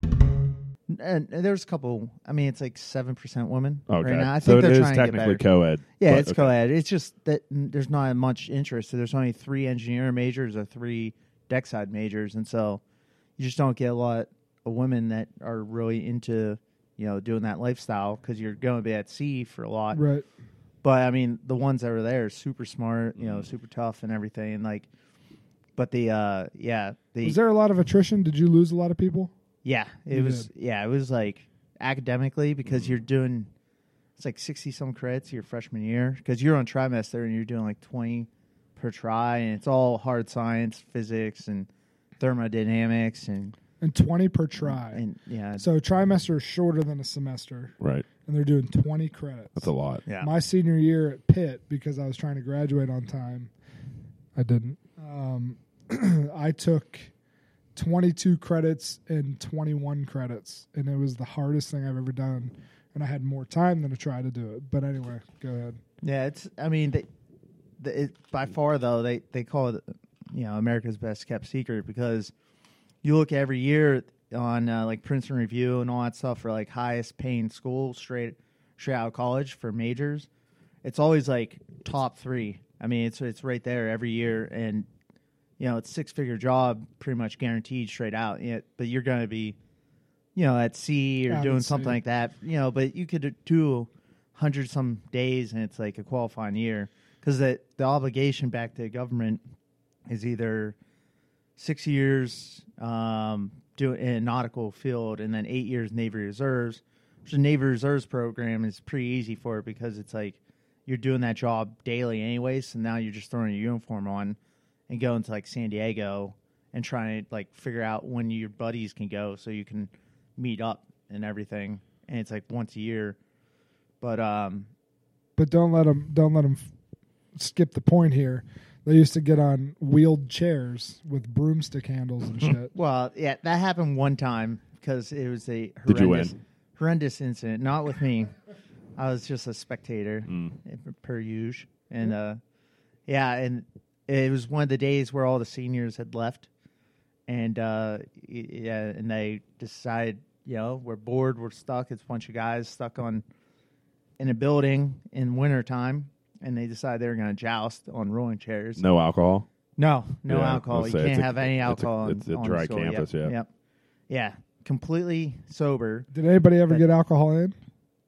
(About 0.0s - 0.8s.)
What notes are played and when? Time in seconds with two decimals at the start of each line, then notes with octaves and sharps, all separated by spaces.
0.03 E2
0.12 B2
0.20 C#3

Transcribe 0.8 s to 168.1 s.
And, and there's a couple. I mean, it's like seven percent women Okay. right now. I so think it they're is trying to get technically better. co-ed. Yeah, but it's okay. co-ed. It's just that there's not much interest. So there's only three engineer majors or three deck side majors, and so you just don't get a lot of women that are really into you know doing that lifestyle because you're going to be at sea for a lot. right. But I mean, the ones that were there are super smart, you know, Mm-hmm. super tough and everything. And like, but the uh, yeah, the Was there a lot of attrition? Did you lose a lot of people? Yeah, it You was yeah, it was like academically Mm-hmm. because you're doing it's like sixty some credits your freshman year because you're on trimester and you're doing like twenty per try and it's all hard science, physics, and thermodynamics and And twenty per try. and yeah, so a trimester is shorter than a semester, Right. and they're doing twenty credits. That's a lot. yeah. My senior year at Pitt, because I was trying to graduate on time, I didn't. Um, I took 22 credits and 21 credits, and it was the hardest thing I've ever done. And I had more time than to try to do it. But anyway, go ahead. Yeah, it's. I mean, they, the, it, by far though they they call it, you know, America's best kept secret because you look every year on uh, like Princeton Review and all that stuff for like highest paying school straight straight out of college for majors. It's always like top three. I mean, it's it's right there every year, and you know, it's six figure job, pretty much guaranteed straight out. Yeah, but you're going to be, you know, at sea or at doing sea. something like that. You know, but you could do hundred some days, and it's like a qualifying year because the the obligation back to the government is either six years um, do in a nautical field, and then eight years Navy Reserves. Which the Navy Reserves program is pretty easy for it because it's like you're doing that job daily anyway. So now you're just throwing your uniform on and going to like San Diego and trying to like figure out when your buddies can go so you can meet up and everything. And it's like once a year. But um, But don't let them don't let them f- skip the point here. They used to get on wheeled chairs with broomstick handles and shit. Well, yeah, that happened one time because it was a Did you horrendous, win? horrendous incident. Not with me. I was just a spectator, Hmm. per usual. And uh, yeah, and it was one of the days where all the seniors had left, and uh, yeah, and they decided, you know, we're bored, we're stuck. It's a bunch of guys stuck on in a building in wintertime, and they decided they were going to joust on rolling chairs. No alcohol. No, no Yeah, alcohol. You can't it's a- have any it's a- alcohol. it's a on, on dry the store. campus, Yep, yeah. Yep. Yeah. Completely sober. Did anybody ever But- get alcohol in?